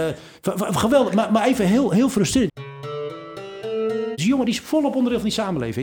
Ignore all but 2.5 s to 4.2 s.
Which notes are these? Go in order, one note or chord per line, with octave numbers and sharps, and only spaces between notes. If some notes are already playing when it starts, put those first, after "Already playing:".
C#3
D3
E3
G3
A3
A#3